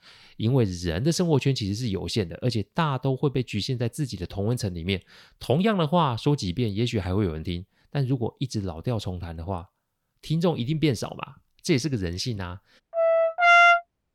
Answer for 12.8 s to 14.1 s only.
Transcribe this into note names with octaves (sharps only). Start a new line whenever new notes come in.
E5
F5